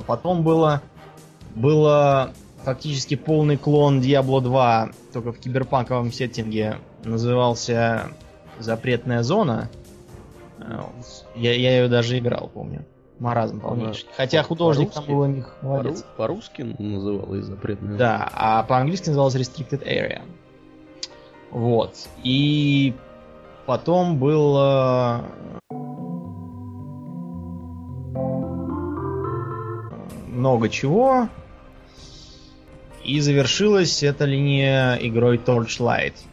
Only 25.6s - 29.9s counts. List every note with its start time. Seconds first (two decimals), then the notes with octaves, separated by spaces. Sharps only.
25.70 D3 B3
25.97 F3 B3
26.25 G2
26.52 G2
26.79 D3
27.06 F3
27.34 F2
27.61 F2
27.89 C3
28.15 F3 A3 C4
28.42 F2 C4 E4
28.70 F2 D4 F4
28.97 C3 E4 G4
29.24 A2 F4 A4
29.51 A2 F4 A4